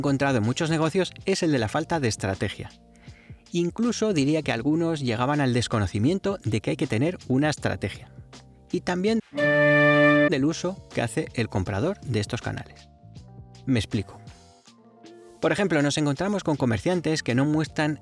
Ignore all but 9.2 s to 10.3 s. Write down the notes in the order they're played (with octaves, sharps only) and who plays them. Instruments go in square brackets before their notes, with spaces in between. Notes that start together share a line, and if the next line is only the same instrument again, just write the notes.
[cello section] D3 [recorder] D5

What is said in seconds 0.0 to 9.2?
encontrado en muchos negocios es el de la falta de estrategia. Incluso diría que algunos llegaban al desconocimiento de que hay que tener una estrategia. Y también